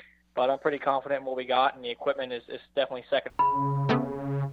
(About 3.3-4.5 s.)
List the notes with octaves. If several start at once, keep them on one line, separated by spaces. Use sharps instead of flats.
C#3 B5
C3 A3 B3